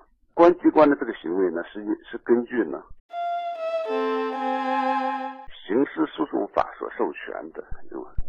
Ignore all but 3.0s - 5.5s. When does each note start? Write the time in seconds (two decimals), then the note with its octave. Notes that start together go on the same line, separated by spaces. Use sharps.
3.12 F5
3.58 E5
3.88 C4 A4
4.37 C4 G#5